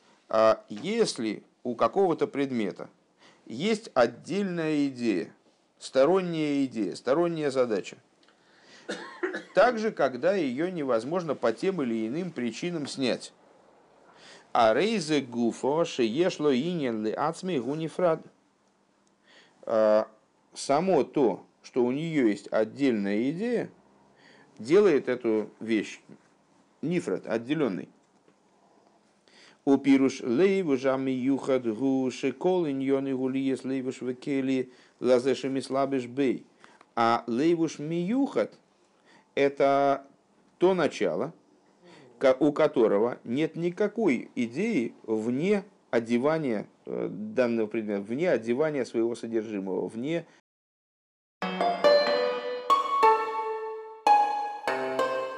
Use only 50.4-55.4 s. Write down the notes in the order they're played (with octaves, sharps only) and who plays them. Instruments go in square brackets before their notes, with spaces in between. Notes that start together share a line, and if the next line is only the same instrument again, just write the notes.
[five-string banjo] F#3
F5
D5
B3
[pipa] C#6
A4
G#5
C3
C5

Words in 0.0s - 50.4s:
а если у какого-то предмета есть отдельная идея, сторонняя идея, сторонняя задача, также когда ее невозможно по тем или иным причинам снять, а рейзе гуфо шеешло инен ли ацми гунифрад. А, само то, что у нее есть отдельная идея, делает эту вещь нифрат, отделенный. У пируш лейву жами юхад гу шекол иньоны гулиес лейвуш векели лазешами слабиш бей. А лейвуш миюхат– это то начало, у которого нет никакой идеи вне одевания э, данного предмета, вне одевания своего содержимого, вне